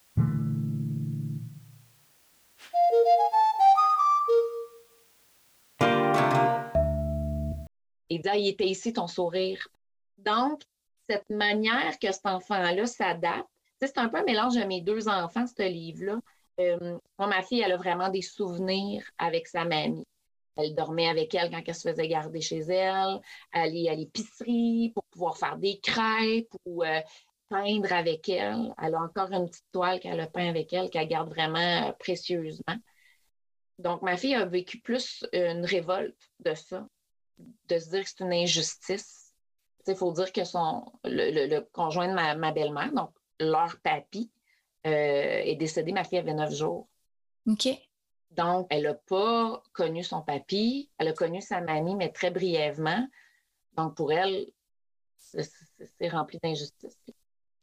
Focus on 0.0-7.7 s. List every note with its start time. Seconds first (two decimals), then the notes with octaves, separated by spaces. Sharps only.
0.17 A#2 D3 E3 A3
2.74 F5
2.91 A#4
3.05 F5
3.18 G#5
3.32 A5
3.59 G5
3.77 D#6
3.98 D6
4.28 A#4
5.81 D3 G3 A#3 F4 G4
6.14 C3 G3 A3
6.31 C3 A#3
6.75 D2 E5